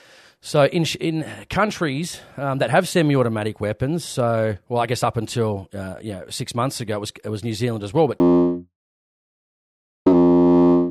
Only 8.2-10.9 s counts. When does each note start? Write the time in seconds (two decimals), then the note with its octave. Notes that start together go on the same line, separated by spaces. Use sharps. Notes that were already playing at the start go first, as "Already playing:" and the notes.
Already playing: F2
10.06 F#2
10.12 F2